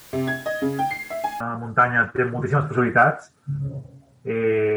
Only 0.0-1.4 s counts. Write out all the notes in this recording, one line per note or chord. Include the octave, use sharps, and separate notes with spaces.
C3
G#6
D#5
C#3
G5
C7
E5
G#5